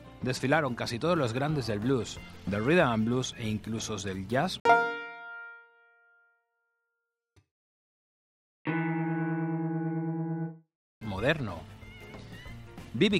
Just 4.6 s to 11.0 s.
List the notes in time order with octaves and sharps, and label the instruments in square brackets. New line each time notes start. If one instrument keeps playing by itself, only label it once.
[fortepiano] A#4 F5
[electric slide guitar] D#3 E3